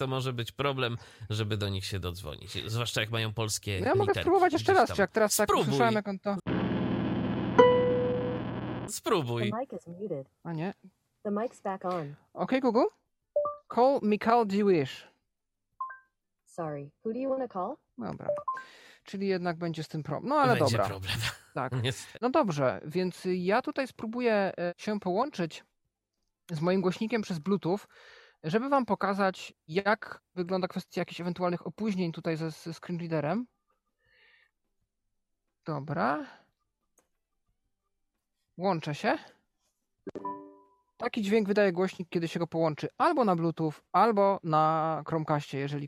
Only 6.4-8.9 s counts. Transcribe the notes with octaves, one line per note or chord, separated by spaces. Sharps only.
B1 F2 G#2
B4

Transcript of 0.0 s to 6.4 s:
to może być problem, żeby do nich się dodzwonić. Zwłaszcza jak mają polskie no Ja mogę literki spróbować jeszcze raz, czy jak teraz tak Spróbuj. usłyszałem, jak on to...